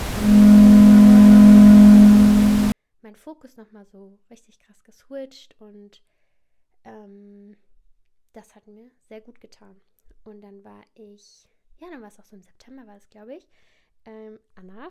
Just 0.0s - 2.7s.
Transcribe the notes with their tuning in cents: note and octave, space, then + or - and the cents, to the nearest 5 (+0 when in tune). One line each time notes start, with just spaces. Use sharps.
G#3 +0 B3 +40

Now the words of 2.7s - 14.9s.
mein Fokus nochmal so richtig krass geswitcht und ähm, das hat mir sehr gut getan. Und dann war ich, ja, dann war es auch so im September, war es, glaube ich, ähm, Anna,